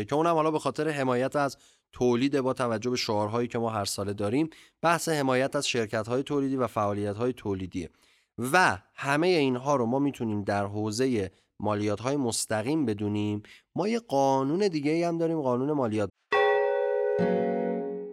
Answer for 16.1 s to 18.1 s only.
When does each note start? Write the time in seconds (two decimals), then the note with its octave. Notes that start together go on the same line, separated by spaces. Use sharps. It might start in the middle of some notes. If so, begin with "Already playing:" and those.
16.32 G#4 B4 C#5 G5 A#5
17.19 F#3 A#3 C#4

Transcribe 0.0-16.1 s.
که اونم حالا به خاطر حمایت از تولید با توجه به شعارهایی که ما هر ساله داریم بحث حمایت از شرکت های تولیدی و فعالیت های تولیدیه. و همه اینها رو ما می‌تونیم در حوزه مالیات های مستقیم بدونیم ما یه قانون دیگه هم داریم قانون مالیات